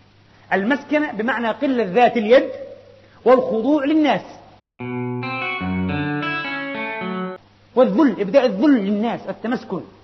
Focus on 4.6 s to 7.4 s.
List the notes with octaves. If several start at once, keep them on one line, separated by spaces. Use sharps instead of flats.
B2
C4
F#4
F#2
D3
E4
C#4
A3
F#3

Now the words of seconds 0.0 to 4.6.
المسكنة بمعنى قلة ذات اليد والخضوع للناس.